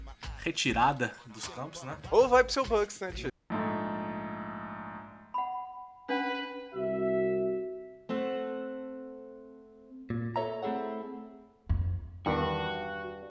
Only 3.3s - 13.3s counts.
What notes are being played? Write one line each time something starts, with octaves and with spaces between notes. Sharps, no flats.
A#1 G#2 A3
F#5 B5
C#4 D4 B4 F#5
C2 F#4 E5
A3 C4 A4 F#5
A#2
A4 B4 C#5 E5 A#5
A3 C4 E4 G#4 A4 F#5
F2
E2 G2 D#3 F#4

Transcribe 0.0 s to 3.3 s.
retirada dos campos, né? Ou vai pro seu Bucks, né, tio?